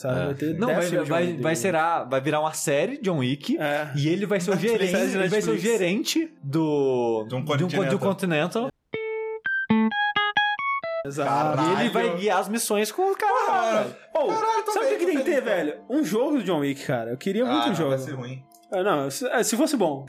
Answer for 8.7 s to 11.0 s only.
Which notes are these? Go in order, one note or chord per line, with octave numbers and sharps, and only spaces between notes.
A4
G6
A3
G#5
G#4
G#5
C#6
E5